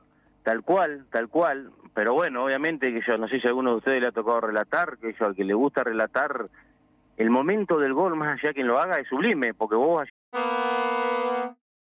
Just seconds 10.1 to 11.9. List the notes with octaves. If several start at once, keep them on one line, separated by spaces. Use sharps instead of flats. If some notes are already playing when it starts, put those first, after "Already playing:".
A#3 B3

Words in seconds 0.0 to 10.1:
Tal cual, tal cual. Pero bueno, obviamente que yo no sé si a alguno de ustedes le ha tocado relatar, que yo al que le gusta relatar el momento del gol, más allá de quien lo haga, es sublime, porque vos vas